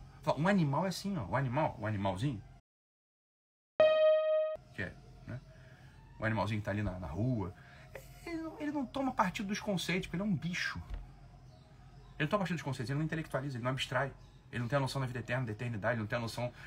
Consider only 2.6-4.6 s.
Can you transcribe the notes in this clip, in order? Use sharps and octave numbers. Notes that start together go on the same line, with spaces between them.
D#5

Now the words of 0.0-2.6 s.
Um animal é assim, ó. O animal, o animalzinho,